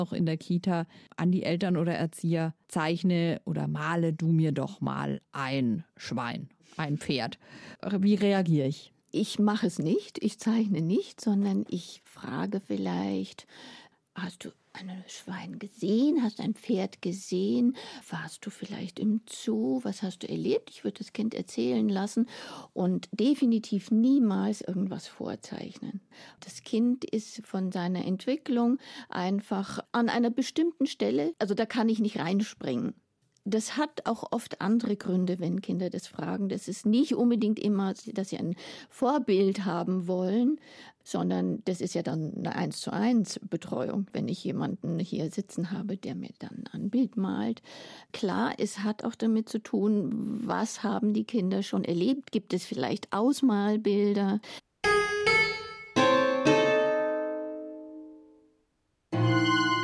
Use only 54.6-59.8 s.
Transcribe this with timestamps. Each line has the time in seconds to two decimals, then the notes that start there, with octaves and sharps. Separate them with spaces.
54.84 G#4
55.27 A4
55.96 C4 C#5 A5 D6
56.45 D#4 A4
59.12 A#2 D#3 F3 E4 C6 F#6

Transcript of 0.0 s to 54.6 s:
auch in der Kita an die Eltern oder Erzieher, zeichne oder male du mir doch mal ein Schwein, ein Pferd. Wie reagiere ich? Ich mache es nicht, ich zeichne nicht, sondern ich frage vielleicht, hast du ein Schwein gesehen? Hast du ein Pferd gesehen? Warst du vielleicht im Zoo? Was hast du erlebt? Ich würde das Kind erzählen lassen und definitiv niemals irgendwas vorzeichnen. Das Kind ist von seiner Entwicklung einfach an einer bestimmten Stelle, also da kann ich nicht reinspringen. Das hat auch oft andere Gründe, wenn Kinder das fragen. Das ist nicht unbedingt immer, dass sie ein Vorbild haben wollen, sondern das ist ja dann eine eins zu eins Betreuung, wenn ich jemanden hier sitzen habe, der mir dann ein Bild malt. Klar, es hat auch damit zu tun, was haben die Kinder schon erlebt? Gibt es vielleicht Ausmalbilder?